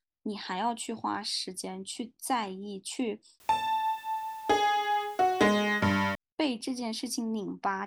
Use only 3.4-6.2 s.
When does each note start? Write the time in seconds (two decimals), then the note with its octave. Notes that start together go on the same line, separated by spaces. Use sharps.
3.49 A5
4.49 G#4
5.19 F#4
5.41 G#3
5.82 G2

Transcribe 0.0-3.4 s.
你还要去花时间去在意，去